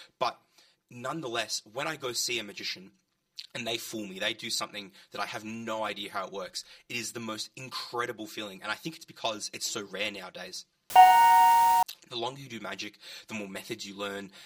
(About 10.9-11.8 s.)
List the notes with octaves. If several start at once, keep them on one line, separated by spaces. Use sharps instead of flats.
F#5 A#5